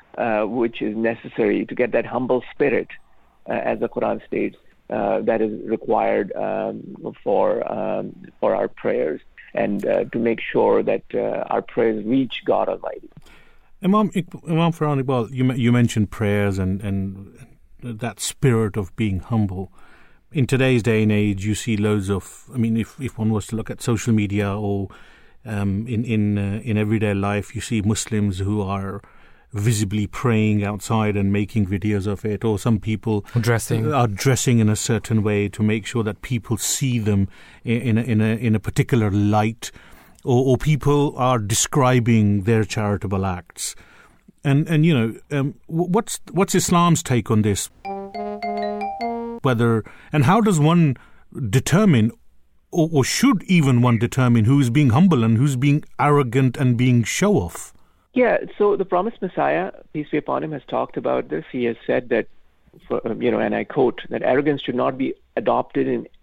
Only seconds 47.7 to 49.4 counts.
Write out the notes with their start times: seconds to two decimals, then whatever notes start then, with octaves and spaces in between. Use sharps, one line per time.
47.85 G3 G5
48.14 G#3 F5
48.43 G#3 F5
48.57 F5
48.62 D#5
48.81 G5
49.01 A#3 F5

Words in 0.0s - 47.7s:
uh, which is necessary to get that humble spirit uh, as the Quran states, uh, that is required um, for um, for our prayers and uh, to make sure that our prayers reach God Almighty. Imam, Imam Farhan Iqbal, you, you mentioned prayers and, and that spirit of being humble. In today's day and age, you see loads of. I mean, if, if one was to look at social media or um, in in uh, in everyday life, you see Muslims who are visibly praying outside and making videos of it, or some people dressing are dressing in a certain way to make sure that people see them in a, in a in a particular light, or, or people are describing their charitable acts. And and you know um, what's what's Islam's take on this?